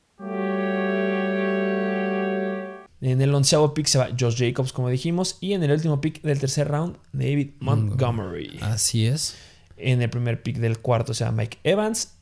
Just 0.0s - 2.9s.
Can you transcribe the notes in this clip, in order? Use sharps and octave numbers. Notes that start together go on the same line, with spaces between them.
G3 A3 F#4 G4 C#5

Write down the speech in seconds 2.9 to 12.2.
En el onceavo pick se va Josh Jacobs, como dijimos. Y en el último pick del tercer round, David Montgomery. Así es. En el primer pick del cuarto se va Mike Evans.